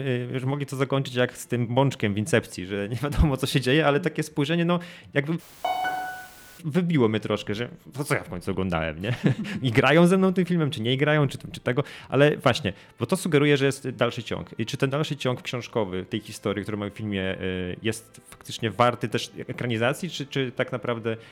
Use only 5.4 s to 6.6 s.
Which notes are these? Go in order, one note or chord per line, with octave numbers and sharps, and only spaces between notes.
F#5
F#6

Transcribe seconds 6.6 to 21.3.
wybiło mnie troszkę, że co ja w końcu oglądałem, nie? I grają ze mną tym filmem, czy nie grają, czy, czy tego, ale właśnie, bo to sugeruje, że jest dalszy ciąg. I czy ten dalszy ciąg książkowy tej historii, którą mamy w filmie y, jest faktycznie warty też ekranizacji, czy, czy tak naprawdę